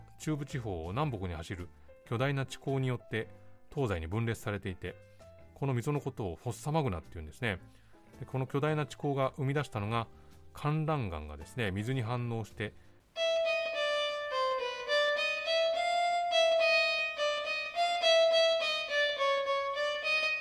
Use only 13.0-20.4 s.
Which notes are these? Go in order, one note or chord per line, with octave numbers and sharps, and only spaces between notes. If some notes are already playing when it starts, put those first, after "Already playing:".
E5
D#5
D5
C5
B4
D5
D#5
E5
F5
E5
D#5
D5
D#5
F5
E5
E5
D#5
D5
C#5
C#5
D5
D#5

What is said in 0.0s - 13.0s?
中部地方を南北に走る巨大な地溝によって東西に分裂されていて、この溝のことをフォッサマグナっていうんですね。でこの巨大な地溝が生み出したのが、観覧岩がですね、水に反応して